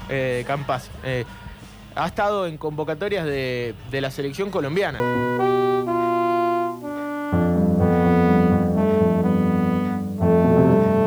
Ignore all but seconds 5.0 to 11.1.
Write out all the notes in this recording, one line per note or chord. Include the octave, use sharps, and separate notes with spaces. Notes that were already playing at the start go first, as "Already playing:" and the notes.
Already playing: B2 B4
B2
G4
F4
D4
F2
G2
F2 B3
F2
G2
F2
G2 A3
F2
G2 B3
F2 A3
B2
C3
G2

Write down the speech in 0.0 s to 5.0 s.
Eh, Campas. Eh, ha estado en convocatorias de, de la selección colombiana.